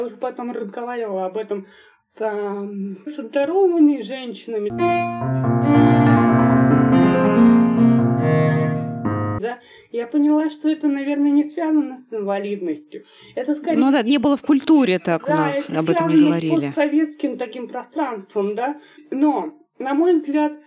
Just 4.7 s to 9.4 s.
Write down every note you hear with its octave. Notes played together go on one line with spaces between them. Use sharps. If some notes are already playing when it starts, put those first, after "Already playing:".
Already playing: A#2
F4
C3
A#2
D4
A#2
C3
A#2
A#2
C3
C3
C3
D3
F3 C4
G#3
C4
G#3
A#3
C3 A#3
A#2
D#3
G#2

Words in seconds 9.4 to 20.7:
да, я поняла, что это, наверное, не связано с инвалидностью. Это скорее... Ну да, не было в культуре так да, у нас, об этом не говорили. с советским таким пространством, да, но, на мой взгляд,